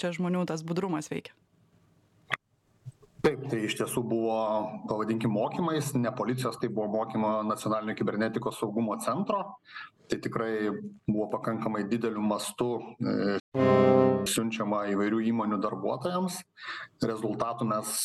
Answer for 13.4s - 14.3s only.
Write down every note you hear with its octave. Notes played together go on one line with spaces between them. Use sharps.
G2 C3 G#3 C4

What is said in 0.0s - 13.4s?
čia žmonių tas budrumas veikia taip tai iš tiesų buvo pavadinkim mokymais. Ne policijos tai buvo mokymo nacionalinio kibernetikos saugumo centro. Tai tikrai buvo pakankamai dideliu mastu e,